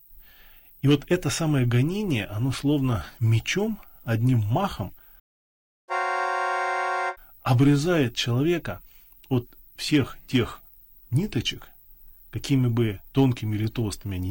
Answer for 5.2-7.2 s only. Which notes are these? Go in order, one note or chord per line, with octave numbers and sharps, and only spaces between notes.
F#4 C5 C#5 F5 G5 A#5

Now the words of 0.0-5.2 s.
И вот это самое гонение, оно словно мечом, одним махом